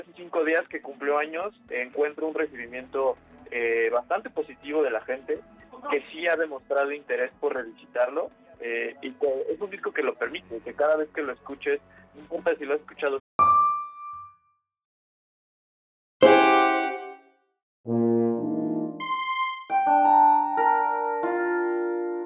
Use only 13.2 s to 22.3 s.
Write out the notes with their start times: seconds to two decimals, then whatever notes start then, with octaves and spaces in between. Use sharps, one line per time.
13.39 D6
16.23 C#4 E4 G4 G#4 C5 F#5
17.87 A#2
18.38 E3 G#3 A#3 D4 D#4 F4
19.00 C6
19.70 G5
19.86 D4
20.05 A#5
20.57 A#4
21.23 F4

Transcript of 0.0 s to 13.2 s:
hace cinco días que cumplió años encuentro un recibimiento eh, bastante positivo de la gente, que sí ha demostrado interés por revisitarlo eh, y que es un disco que lo permite, que cada vez que lo escuches, no importa si lo has escuchado